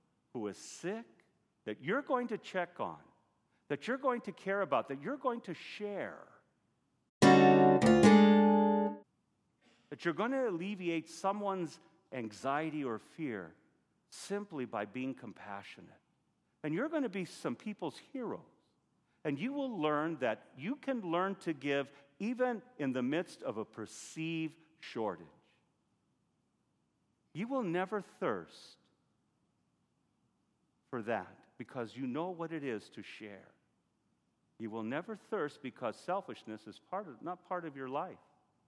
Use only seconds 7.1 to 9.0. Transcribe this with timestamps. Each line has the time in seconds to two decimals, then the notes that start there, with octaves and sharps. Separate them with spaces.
7.22 D3 G3 C#4 D#4 F#4 A4
7.82 D2 F4
8.03 G#3 D4 G#4 A4